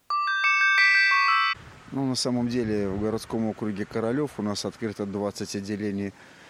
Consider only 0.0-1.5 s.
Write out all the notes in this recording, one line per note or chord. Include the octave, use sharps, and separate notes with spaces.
D6
G6
D6 C#7 E7
G6
D6 B6 D7
G6
C#6
E6 G6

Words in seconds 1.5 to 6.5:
Ну, на самом деле, в городском округе Королев у нас открыто 20 отделений